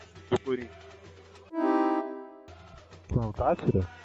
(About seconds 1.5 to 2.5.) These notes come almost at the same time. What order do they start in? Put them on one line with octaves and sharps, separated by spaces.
E4 D#4 C4 G4